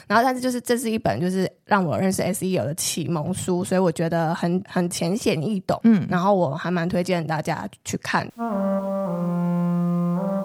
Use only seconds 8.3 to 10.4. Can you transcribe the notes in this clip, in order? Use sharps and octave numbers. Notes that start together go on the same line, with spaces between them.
A#3
G3
G3
F3
G3